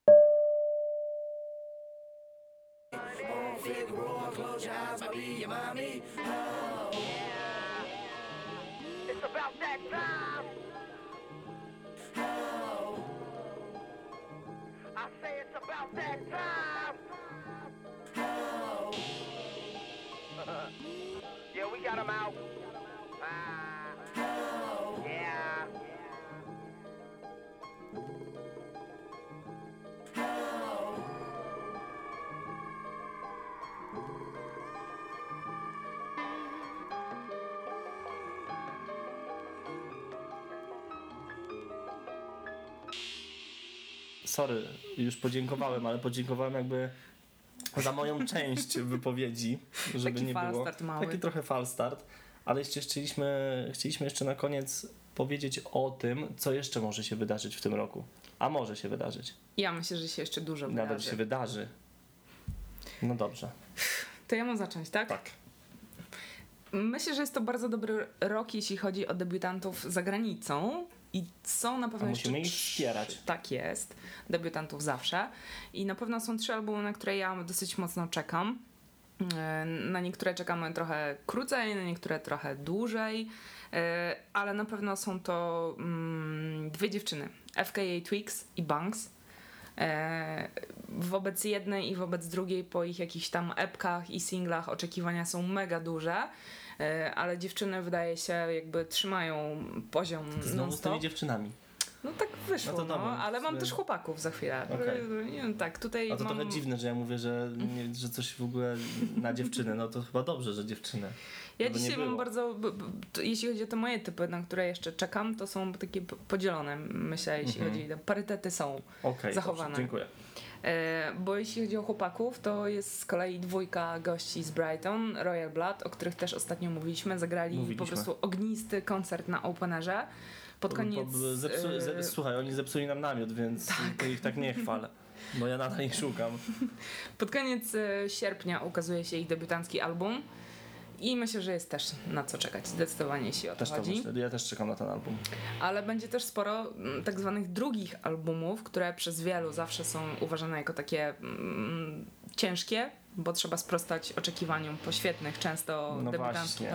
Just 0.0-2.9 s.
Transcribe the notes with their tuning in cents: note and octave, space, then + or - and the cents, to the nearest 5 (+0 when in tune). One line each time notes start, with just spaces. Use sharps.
D5 +20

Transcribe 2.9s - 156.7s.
Home Figueroa, close your eyes, I'll be your mommy. Oh, it's about that time. Oh. I say it's about that time. Oh. yeah, we got him out. Ah. Sorry, już podziękowałem, ale podziękowałem jakby za moją część wypowiedzi, żeby Taki nie było. mały. Taki trochę fal start, ale jeszcze chcieliśmy, chcieliśmy jeszcze na koniec powiedzieć o tym, co jeszcze może się wydarzyć w tym roku. A może się wydarzyć. Ja myślę, że się jeszcze dużo Nawet wydarzy. się wydarzy. No dobrze. To ja mam zacząć, tak? Tak. Myślę, że jest to bardzo dobry rok, jeśli chodzi o debiutantów za granicą. I są na pewno A jeszcze musimy ich trz- wspierać. Tak jest. Debiutantów zawsze. I na pewno są trzy albumy, na które ja dosyć mocno czekam. E, Na niektóre czekamy trochę krócej, na niektóre trochę dłużej, e, ale na pewno są to mm, dwie dziewczyny: FKA Twigs i Banks. E, wobec jednej i wobec drugiej po ich jakichś tam epkach i singlach oczekiwania są mega duże, ale dziewczyny wydaje się jakby trzymają poziom Znowu z tymi dziewczynami. No tak wyszło, No no to dobra, ale mam też chłopaków za chwilę. Okej. Nie wiem, tak, tutaj A to mam... trochę dziwne, że ja mówię, że, nie, że coś w ogóle na dziewczynę. No to chyba dobrze, że dziewczynę. Ja Żeby dzisiaj mam bardzo, jeśli chodzi o te moje typy, na które jeszcze czekam, to są takie podzielone, myślę, jeśli Mhm. chodzi, parytety są. Okej, Zachowane. dobrze, dziękuję. E, bo jeśli chodzi o chłopaków, to jest z kolei dwójka gości z Brighton, Royal Blood, o których też ostatnio mówiliśmy. Zagrali Mówiliśmy. po prostu ognisty koncert na Openerze. Pod koniec... Zepsu, e, ze, słuchaj, oni zepsuli nam namiot, więc to ich tak nie chwal. Bo ja nadal ich szukam. Pod koniec e, sierpnia ukazuje się ich debiutancki album i myślę, że jest też na co czekać, zdecydowanie jeśli o to Też to chodzi. myślę. Ja też czekam na ten album. Ale będzie też sporo mm, tak zwanych drugich albumów, które przez wielu zawsze są uważane jako takie mm, ciężkie, bo trzeba sprostać oczekiwaniom po świetnych, często No debiutanckich właśnie.